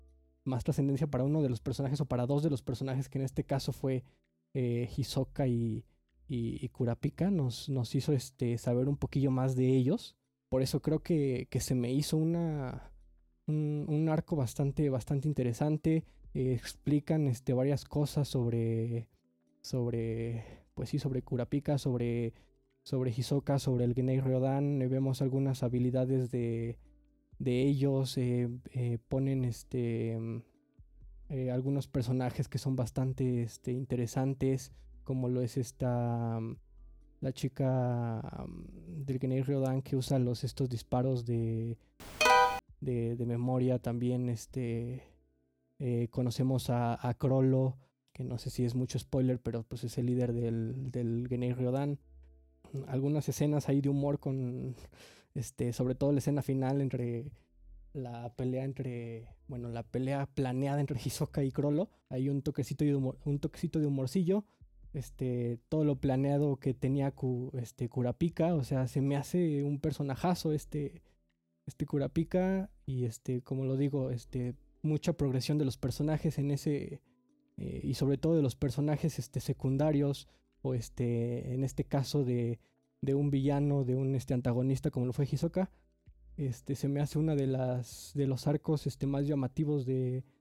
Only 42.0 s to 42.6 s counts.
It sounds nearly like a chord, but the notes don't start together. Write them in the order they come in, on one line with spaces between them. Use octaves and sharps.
D#5 B4 G5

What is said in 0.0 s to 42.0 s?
más trascendencia para uno de los personajes o para dos de los personajes que en este caso fue eh, Hisoka y, y, Kurapika, nos, nos hizo este, saber un poquillo más de ellos. Por eso creo que, que se me hizo una, un, arco bastante, bastante interesante. explican este, varias cosas sobre sobre, pues sí, sobre Kurapika, sobre, sobre Hisoka, sobre el Genei Ryodan. Eh, vemos algunas habilidades de, de ellos. Eh, eh, ponen este, mm, algunos personajes que son bastante este, interesantes, como lo es esta mm, la chica mm, del Genei Ryodan que usa los, estos disparos de,